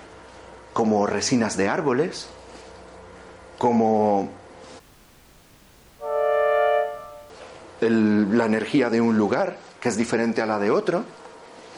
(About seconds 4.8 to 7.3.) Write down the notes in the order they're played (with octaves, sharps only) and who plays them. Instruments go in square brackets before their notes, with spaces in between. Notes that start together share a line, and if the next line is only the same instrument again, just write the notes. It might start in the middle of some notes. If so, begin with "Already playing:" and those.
[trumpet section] A4 D5 D#5 F5